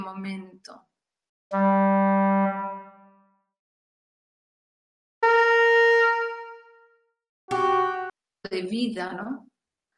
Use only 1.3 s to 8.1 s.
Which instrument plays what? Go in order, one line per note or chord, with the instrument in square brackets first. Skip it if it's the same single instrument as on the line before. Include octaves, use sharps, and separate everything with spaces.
[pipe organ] G3
[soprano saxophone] A#4
[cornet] F#4 [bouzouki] G4